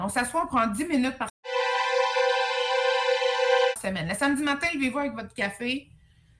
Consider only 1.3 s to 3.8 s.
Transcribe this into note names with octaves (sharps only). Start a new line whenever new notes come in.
B4 C5 G5 A5 B5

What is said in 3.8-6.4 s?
semaine. Le samedi matin, levez-vous avec votre café.